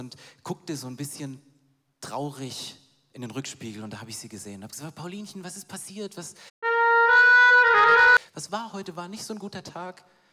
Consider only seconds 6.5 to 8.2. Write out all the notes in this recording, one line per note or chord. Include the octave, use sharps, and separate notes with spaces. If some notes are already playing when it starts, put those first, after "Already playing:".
A#4
B4
B4
A#4
G#4
A#4
B4